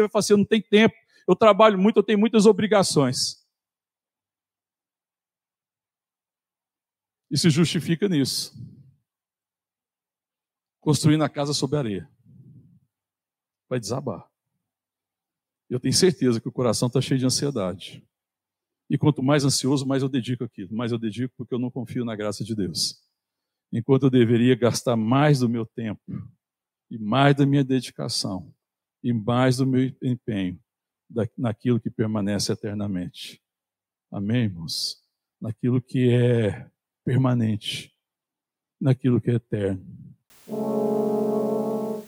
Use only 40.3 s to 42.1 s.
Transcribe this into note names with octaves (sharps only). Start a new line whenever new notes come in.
C#3 F#3 G#3 A3